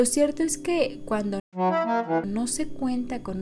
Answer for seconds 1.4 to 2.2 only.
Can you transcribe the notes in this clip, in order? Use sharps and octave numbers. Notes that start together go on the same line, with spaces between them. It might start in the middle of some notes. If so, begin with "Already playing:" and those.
F#3
E4
A#3
E3